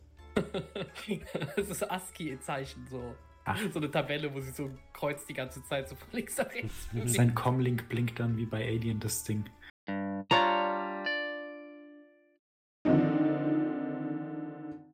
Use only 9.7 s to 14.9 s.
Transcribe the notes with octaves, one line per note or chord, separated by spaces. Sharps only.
G2
G3 D4 F4 C#5 A#5
D5
D3 D#3 F3 C4 D#4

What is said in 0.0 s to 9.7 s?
das ist ASCII-Zeichen, so. Ach. So eine Tabelle, wo sie so ein Kreuz die ganze Zeit so von links nach rechts. Sein Comlink blinkt dann wie bei Alien das Ding.